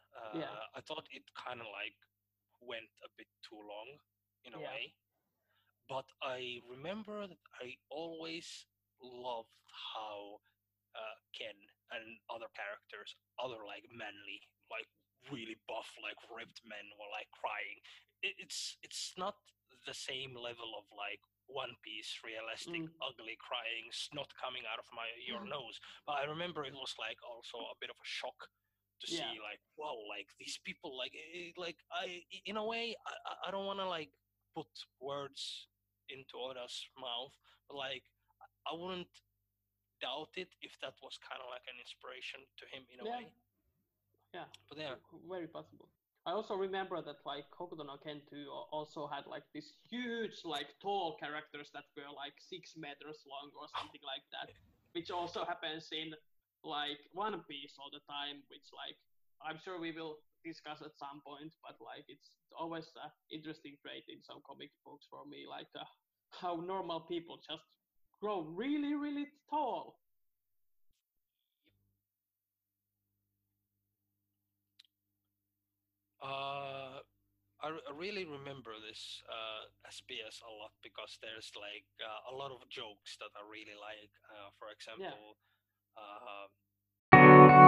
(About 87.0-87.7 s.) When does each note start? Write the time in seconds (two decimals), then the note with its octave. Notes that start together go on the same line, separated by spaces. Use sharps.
87.13 D3 F#3 B3 F#4
87.49 F#4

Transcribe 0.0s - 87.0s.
Uh, Yeah. I thought it kind of like went a bit too long in a Yeah. way, but I remember that I always loved how uh, Ken and other characters, other like manly, like really buff, like ripped men were like crying. It, it's it's not the same level of like One Piece realistic, Mm. ugly crying, snot coming out of my your Mhm. nose. But I remember it was like also a bit of a shock to Yeah. see like wow, like these people, like eh, like I in a way I I- I don't want to like put words into Oda's mouth, but like I wouldn't doubt it if that was kind of like an inspiration to him in a Yeah. way. Yeah. But yeah, very possible. I also remember that like Hokuto no Ken 2 al- also had like these huge like tall characters that were like six meters long or something like that, which also happens in like One Piece all the time, which like I'm sure we will discuss at some point, but like it's always an interesting trait in some comic books for me, like uh, how normal people just grow really really tall. Uh, I, I really remember this uh, SBS a lot because there's like uh, a lot of jokes that I really like. Uh, for example, uh,